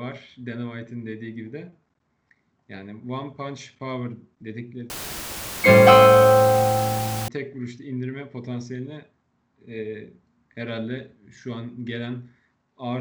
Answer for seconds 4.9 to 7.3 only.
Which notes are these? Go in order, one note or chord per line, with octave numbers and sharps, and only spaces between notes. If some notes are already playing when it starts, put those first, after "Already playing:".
A2 G3 C#4 C5 C7 C#7
F#5 G5 C6 D#6 E6